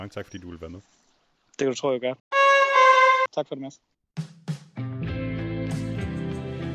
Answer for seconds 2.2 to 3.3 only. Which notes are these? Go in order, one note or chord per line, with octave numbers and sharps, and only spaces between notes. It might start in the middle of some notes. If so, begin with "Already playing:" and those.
C#5
C5